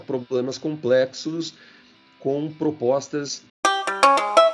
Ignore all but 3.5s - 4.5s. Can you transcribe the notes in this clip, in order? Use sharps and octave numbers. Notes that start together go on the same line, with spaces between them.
G4
G3
C#4
G#3
E5